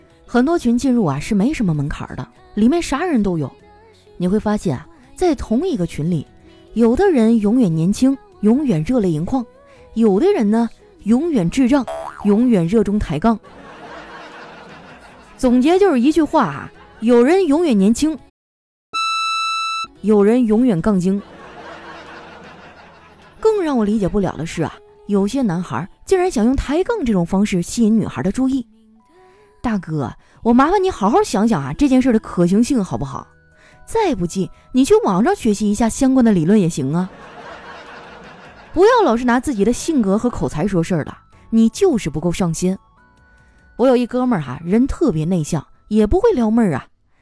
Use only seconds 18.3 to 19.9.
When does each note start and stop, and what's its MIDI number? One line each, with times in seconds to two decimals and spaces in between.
18.94 19.84 88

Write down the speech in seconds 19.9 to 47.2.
有人永远杠精。更让我理解不了的是啊，有些男孩竟然想用抬杠这种方式吸引女孩的注意。大哥，我麻烦你好好想想啊，这件事的可行性好不好？再不济，你去网上学习一下相关的理论也行啊。不要老是拿自己的性格和口才说事儿了，你就是不够上心。我有一哥们儿哈，人特别内向，也不会撩妹儿啊。